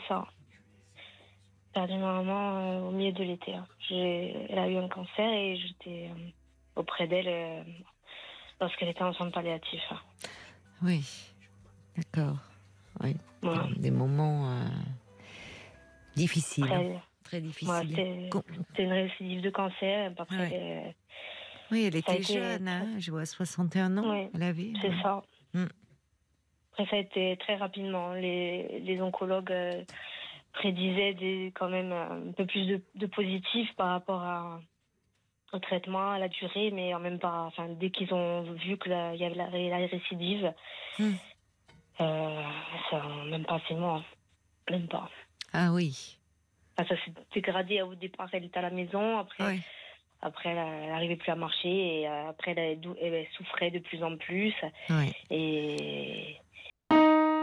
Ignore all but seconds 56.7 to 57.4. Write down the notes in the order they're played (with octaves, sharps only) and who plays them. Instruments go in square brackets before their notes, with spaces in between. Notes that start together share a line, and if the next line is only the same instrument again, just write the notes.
[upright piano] D#4